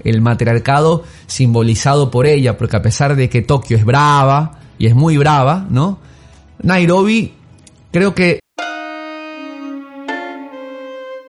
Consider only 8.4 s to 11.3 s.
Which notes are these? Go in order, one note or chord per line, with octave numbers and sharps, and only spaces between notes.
D#4 F5 F#5
C#4
D4 F4 A4
C5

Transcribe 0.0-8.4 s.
el matriarcado simbolizado por ella, porque a pesar de que Tokio es brava, y es muy brava, ¿no? Nairobi creo que